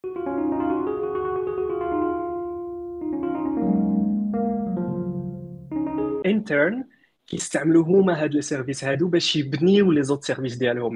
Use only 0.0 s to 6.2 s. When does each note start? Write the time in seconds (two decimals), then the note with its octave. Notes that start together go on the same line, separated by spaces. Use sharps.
0.04 F#4
0.16 F4
0.26 C#4
0.38 D#4
0.52 D#4
0.60 F4
0.70 F#4
0.87 G#4
1.03 F#4
1.15 F#4
1.25 F#4
1.36 F#4
1.47 G#4
1.58 F#4
1.70 F4
1.81 F4
1.92 D#4
2.02 F4
3.01 D#4
3.13 C#4
3.23 F4
3.35 D#4
3.46 C#4
3.57 A#3
3.62 F#3
3.67 G#3
4.34 A#3
4.67 F#3
4.77 F3
4.88 C#3
5.72 D#4
5.76 C#4
5.87 D#4
5.98 G#4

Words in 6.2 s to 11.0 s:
interne كيستعملوا هما هاد les services هادو باش يبنيو les autres services ديالهم